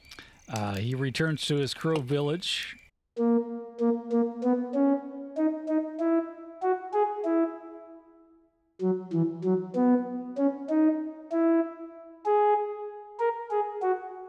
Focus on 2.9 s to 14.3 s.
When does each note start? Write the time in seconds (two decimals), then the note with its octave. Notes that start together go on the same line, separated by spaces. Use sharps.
3.18 A#3
3.80 A#3
4.12 A#3
4.43 B3
4.74 C#4
5.37 D#4
5.68 D#4
6.00 E4
6.62 F#4
6.93 G#4
7.25 E4
8.81 F#3
9.13 E3
9.44 F#3
9.75 B3
10.38 C#4
10.69 D#4
11.32 E4
12.26 G#4
13.20 A#4
13.51 G#4
13.82 F#4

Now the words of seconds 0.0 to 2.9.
Uh, he returns to his Crow village,